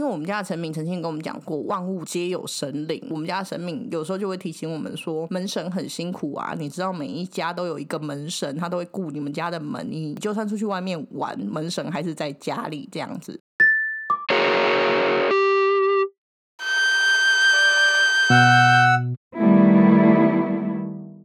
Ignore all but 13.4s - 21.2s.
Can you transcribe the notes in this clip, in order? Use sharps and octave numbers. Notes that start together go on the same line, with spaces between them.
A6
D6
F#4 G#4 A#4 C#5
G4
G6
D5
B2 F#5 E6
D#3 G3 A3 B3 E4